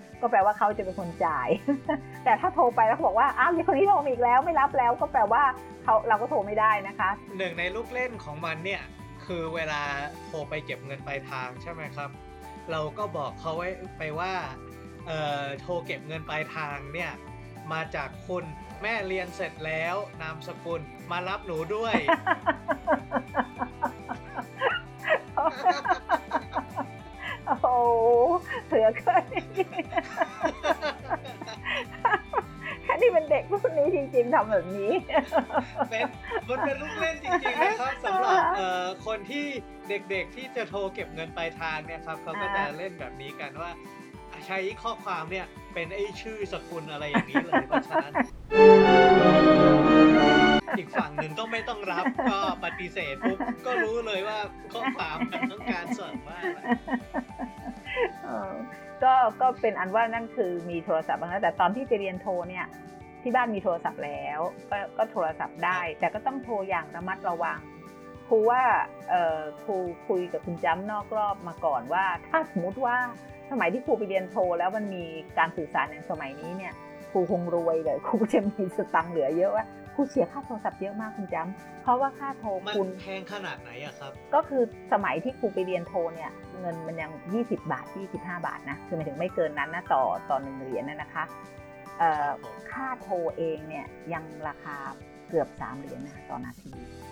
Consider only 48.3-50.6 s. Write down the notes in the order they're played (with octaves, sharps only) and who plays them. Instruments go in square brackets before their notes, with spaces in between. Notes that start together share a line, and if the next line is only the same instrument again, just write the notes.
[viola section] D3 G3 D4 A4 A5
G3 C4 F#4 F#5
D#3 F#3 C4 D#4 D#5
D3 F#3 C4
D#3 F#3 A#3 D#4 D#5
D3 A3 D4 F#4 F#5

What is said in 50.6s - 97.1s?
อีกฝั่งหนึ่งก็ไม่ต้องรับก็ปฏิเสธปุ๊บก็รู้เลยว่าข้อความมันต้องการส่งว่าอะไรเออก็ก็เป็นอันว่านั่นคือมีโทรศัพท์บ้างแล้วแต่ตอนที่ไปเรียนโทรเนี่ยที่บ้านมีโทรศัพท์แล้วก็ก็โทรศัพท์ได้ แต่ก็ต้องโทรอย่างระมัดระวังครูว่าเอ่อครูคุยกับคุณจ้ำนอกรอบมาก่อนว่า ถ้าสมมติว่าสมัยที่ครูไปเรียนโทรแล้วมันมีการสื่อสารอย่างสมัยนี้เนี่ย ครูคงรวยเลยครูจะมีสตังค์เหลือเยอะว่าครูเสียค่าโทรศัพท์เยอะมากคุณจ้ำเพราะว่าค่าโทรมันคุณแพงขนาดไหนอะครับ ก็คือสมัยที่ครูไปเรียนโทเนี่ยเงินมันยัง 20 บาท 25 บาทนะคือหมายถึงไม่เกินนั้นนะต่อต่อหนึ่งเหรียญนะนะคะเอ่อ ค่าโทรเองเนี่ยยังราคา เกือบ 3 เหรียญนะคะต่อนาที